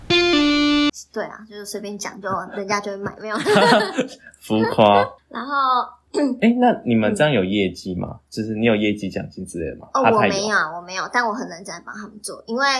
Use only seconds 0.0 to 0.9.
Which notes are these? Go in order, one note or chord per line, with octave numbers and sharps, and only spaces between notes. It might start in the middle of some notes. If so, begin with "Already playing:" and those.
F4
D4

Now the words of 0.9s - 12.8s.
对啊，就是随便讲，就人家就会买，没有。浮夸。然后，哎、欸，那你们这样有业绩吗？就是你有业绩奖金之类的吗？哦，我没有，我没有，但我很认真帮他们做，因为